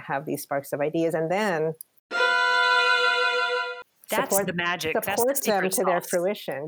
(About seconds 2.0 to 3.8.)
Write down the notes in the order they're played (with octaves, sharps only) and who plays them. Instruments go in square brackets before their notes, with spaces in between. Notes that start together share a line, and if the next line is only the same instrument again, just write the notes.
[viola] B4 F5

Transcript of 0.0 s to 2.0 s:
have these sparks of ideas? And then